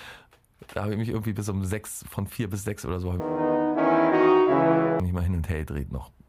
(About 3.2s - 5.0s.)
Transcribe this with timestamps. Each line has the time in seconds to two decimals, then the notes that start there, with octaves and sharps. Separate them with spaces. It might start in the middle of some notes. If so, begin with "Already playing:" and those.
Already playing: E2 D#3
3.38 B3 D#4
3.74 E2 D#3 C#4 E4
4.10 D#4 F#4
4.47 C#2 C#3 E3 C#4 E4